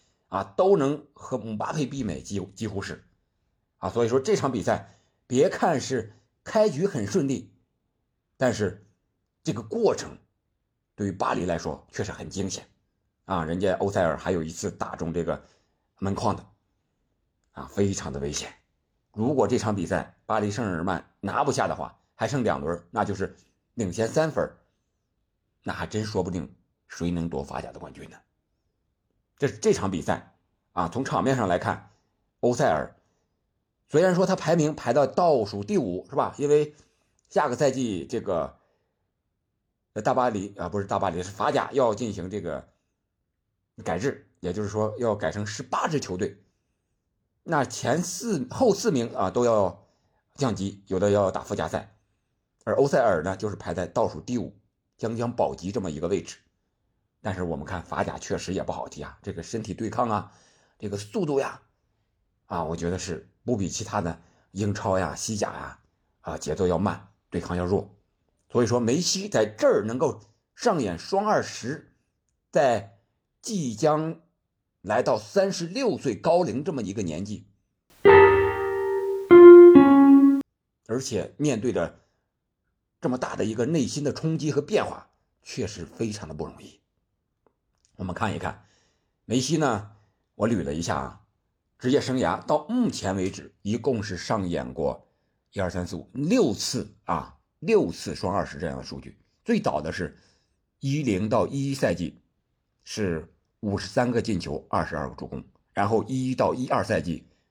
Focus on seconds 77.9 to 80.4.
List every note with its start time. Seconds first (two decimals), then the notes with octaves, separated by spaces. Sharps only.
78.05 G4 A#4 A5
79.31 F4
79.75 C#4